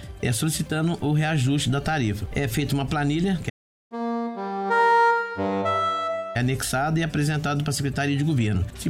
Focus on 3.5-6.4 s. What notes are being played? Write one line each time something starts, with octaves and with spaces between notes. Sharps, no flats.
A#3
G3
A#4
G2
E5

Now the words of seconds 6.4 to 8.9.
é anexada e apresentado para a secretaria de governo. Se